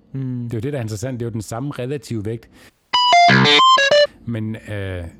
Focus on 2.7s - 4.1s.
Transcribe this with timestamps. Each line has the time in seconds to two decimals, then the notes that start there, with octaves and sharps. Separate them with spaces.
2.94 B5
3.13 F5
3.28 C2
3.45 D3
3.59 C6
3.78 C#5
3.92 D5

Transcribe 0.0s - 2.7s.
Mm. Det er jo det, der er interessant. Det er jo den samme relative vægt,